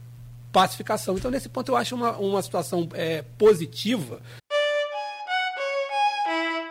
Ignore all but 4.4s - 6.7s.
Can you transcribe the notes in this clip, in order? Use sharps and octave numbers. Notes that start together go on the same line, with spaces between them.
D5
G#5
F#5
C#5
G#5
E4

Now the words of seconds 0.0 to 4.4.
pacificação. Então, nesse ponto, eu acho uma, uma situação é, positiva.